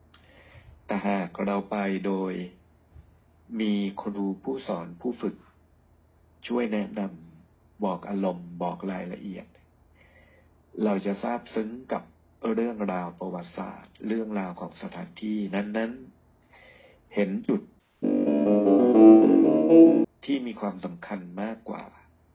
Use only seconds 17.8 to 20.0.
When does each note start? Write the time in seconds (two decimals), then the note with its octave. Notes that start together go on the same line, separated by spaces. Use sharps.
18.03 G1
18.26 D2
18.45 G#2
18.65 G2
18.78 B2
18.94 A2
19.21 F#1
19.43 D#2
19.69 E3
19.85 A#1